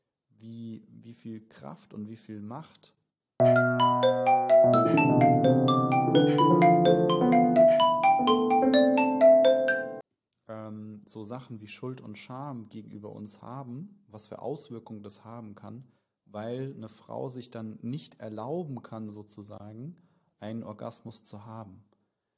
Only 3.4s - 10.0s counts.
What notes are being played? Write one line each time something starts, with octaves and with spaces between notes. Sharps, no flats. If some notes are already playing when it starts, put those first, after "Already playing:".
Already playing: B2 E5
F6
B5
C5
G5
E5
B2
A2 E6
E3
D3
C3 A5
B2
F5
C3 C5
D6
G5
E3
D3 B4
E3 B5
F3
F5
A3 C5
C6
B3
F5
E5
B5
G5
B3
A3 C6
G5
C4
D5
A5
E5
C5
G6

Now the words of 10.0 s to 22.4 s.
ähm, so Sachen wie Schuld und Scham gegenüber uns haben, was für Auswirkungen das haben kann, weil eine Frau sich dann nicht erlauben kann, sozusagen, einen Orgasmus zu haben.